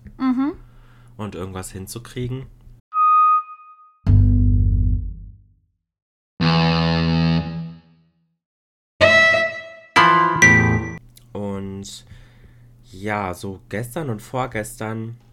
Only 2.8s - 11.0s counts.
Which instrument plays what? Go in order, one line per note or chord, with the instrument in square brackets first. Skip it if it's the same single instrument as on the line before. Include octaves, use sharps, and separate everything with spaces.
[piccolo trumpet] D#6
[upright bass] G1 E2
[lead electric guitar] E2
[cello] E5
[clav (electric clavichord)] E3 F3 E4 [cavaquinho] F4 B5 C6
[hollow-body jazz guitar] E2 A2 [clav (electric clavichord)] G4 [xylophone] B6